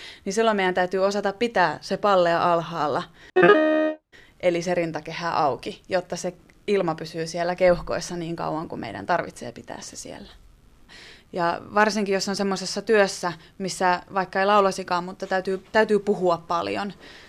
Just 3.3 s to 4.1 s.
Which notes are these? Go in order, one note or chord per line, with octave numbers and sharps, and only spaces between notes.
F#4
F3
G#4
D#4